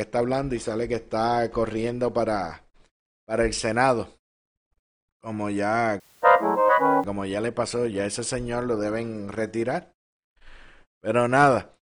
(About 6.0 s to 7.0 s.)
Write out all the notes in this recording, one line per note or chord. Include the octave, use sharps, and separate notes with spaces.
B4 C5 D5 D#5 F5 A#5
F#3 G#3 A3 E4
D#4 C5
C#5 D#5 F#5 B5
D#3 C#4 B4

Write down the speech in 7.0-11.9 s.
como ya le pasó, ya ese señor lo deben retirar. Pero nada,